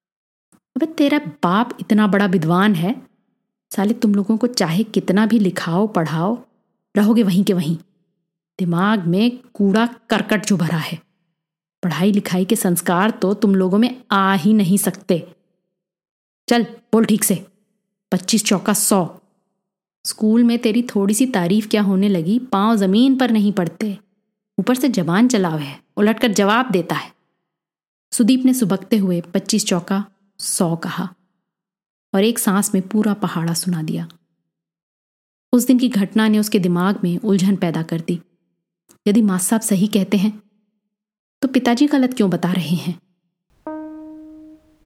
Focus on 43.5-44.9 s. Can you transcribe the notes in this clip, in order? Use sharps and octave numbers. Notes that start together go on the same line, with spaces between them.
D#4